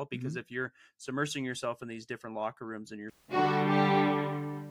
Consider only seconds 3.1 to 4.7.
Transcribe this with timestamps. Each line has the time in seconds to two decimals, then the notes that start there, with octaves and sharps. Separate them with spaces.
3.32 D3 G3 F#4
3.70 G4